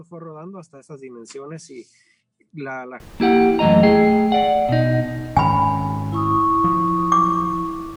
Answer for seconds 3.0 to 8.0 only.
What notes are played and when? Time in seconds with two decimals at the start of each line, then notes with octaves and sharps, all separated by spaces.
3.20 A#3 E4 G4 F#5
3.59 F#2 E3 A3 D#5 A#5
3.83 A3 G#4 G5
4.32 D5 F#5
4.69 B2 D#4
5.37 G#2 D#3 C#4 G#5 B5
6.12 E4 C#6 D#6
6.64 F3
7.12 D6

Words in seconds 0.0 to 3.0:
fue rodando hasta esas dimensiones y la, la